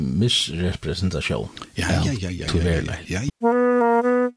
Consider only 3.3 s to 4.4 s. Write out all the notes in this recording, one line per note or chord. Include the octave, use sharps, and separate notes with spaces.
A#3
B3
A#3
B3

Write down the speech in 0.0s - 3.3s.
misrepresentasjon. Ja, ja, ja, ja. Til verlig, ja, ja.